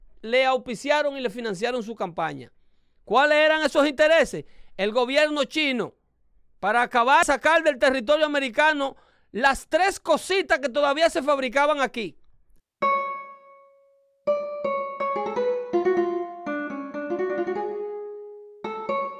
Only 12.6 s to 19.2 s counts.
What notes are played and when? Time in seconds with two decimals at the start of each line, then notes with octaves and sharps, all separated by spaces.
12.82 C#5
14.27 D5
14.64 C#5
15.00 C#5
15.16 G#4
15.26 A4
15.36 B4
15.73 F4
15.85 F#4
15.97 F4
16.46 D4
16.70 C#4
16.94 D4
17.10 F4
17.19 F#4
17.30 D4
17.38 F4
17.47 F#4
17.55 G#4
18.64 A4
18.89 C#5